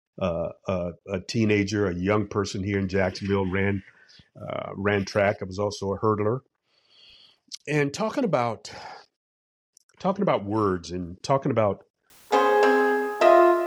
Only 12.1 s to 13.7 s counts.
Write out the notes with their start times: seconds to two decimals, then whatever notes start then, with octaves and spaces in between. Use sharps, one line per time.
12.32 B3 C#4 G#4 C5
12.63 C4
13.21 F4 D#5 E5